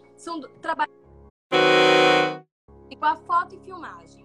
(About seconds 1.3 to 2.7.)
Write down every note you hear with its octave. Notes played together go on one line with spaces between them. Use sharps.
D#3 F#3 C4 F#4 B4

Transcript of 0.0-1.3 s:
são trabalhos